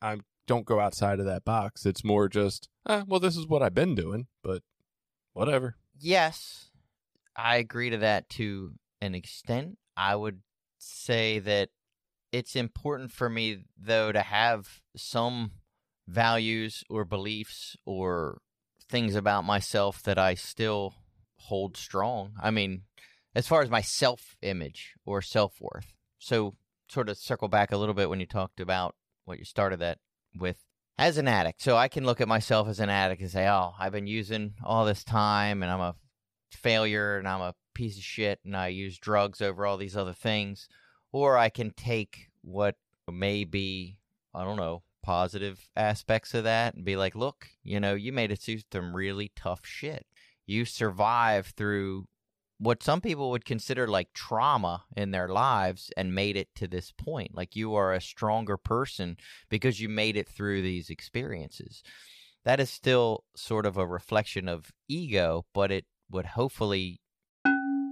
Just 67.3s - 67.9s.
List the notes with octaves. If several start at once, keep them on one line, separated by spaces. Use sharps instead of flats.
C#4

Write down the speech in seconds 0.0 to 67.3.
I don't go outside of that box. It's more just, ah, well, this is what I've been doing, but whatever. Yes, I agree to that to an extent. I would say that it's important for me, though, to have some values or beliefs or things about myself that I still hold strong. I mean, as far as my self image or self worth. So, sort of circle back a little bit when you talked about what you started that with as an addict. So, I can look at myself as an addict and say, oh, I've been using all this time and I'm a failure and I'm a piece of shit and I use drugs over all these other things. Or I can take what may be, I don't know, positive aspects of that and be like, look, you know, you made it through some really tough shit. You survived through what some people would consider like trauma in their lives and made it to this point. Like you are a stronger person because you made it through these experiences. That is still sort of a reflection of ego, but it would hopefully